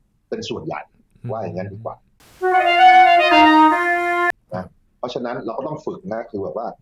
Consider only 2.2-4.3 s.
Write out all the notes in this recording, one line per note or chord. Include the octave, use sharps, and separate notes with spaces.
F#4
F4 F#5
D#5
F5
F#5
F#5
F5
F4 D#5
D#4 F5
A#5
F4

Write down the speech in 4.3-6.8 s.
นะเพราะฉะนั้นเราก็ต้องฝึกนะคือแบบว่า